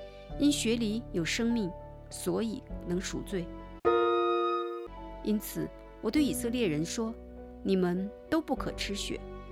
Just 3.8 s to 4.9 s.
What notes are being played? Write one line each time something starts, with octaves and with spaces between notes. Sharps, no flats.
F4 A#4 D#6